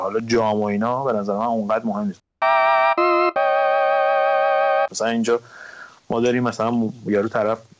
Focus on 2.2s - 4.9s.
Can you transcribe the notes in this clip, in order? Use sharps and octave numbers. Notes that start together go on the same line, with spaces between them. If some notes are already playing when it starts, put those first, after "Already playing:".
E5 G5 A#5 D6
F4 D#5 C6 E6
C#5 D#5 G5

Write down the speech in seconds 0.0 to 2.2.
حالا جام و اینا به نظر من اونقدر مهم نیست.